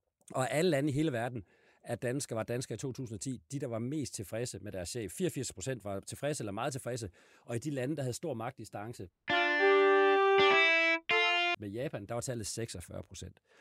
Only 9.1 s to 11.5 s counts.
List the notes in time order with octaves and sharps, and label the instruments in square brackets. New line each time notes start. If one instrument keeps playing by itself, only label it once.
[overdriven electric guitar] D4 [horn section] F4
[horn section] G4
[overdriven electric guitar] D4
E4
[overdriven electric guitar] F4 [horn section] A4